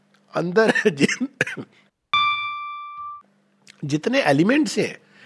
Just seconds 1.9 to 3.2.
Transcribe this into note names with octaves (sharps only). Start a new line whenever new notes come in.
D6